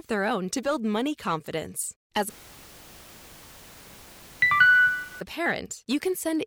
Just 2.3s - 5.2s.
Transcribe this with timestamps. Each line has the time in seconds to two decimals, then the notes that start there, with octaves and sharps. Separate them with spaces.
4.42 B6
4.51 D6
4.60 F#6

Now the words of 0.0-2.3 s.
of their own to build money confidence. As